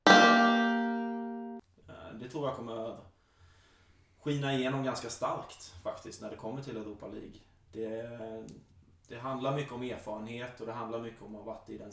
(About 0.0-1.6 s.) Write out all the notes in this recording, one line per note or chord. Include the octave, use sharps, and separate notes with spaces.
A#3 G4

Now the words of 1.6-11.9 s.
Eh, det tror jag kommer skina igenom ganska starkt faktiskt när det kommer till Europa League. Det, det handlar mycket om erfarenhet och det handlar mycket om att ha varit i den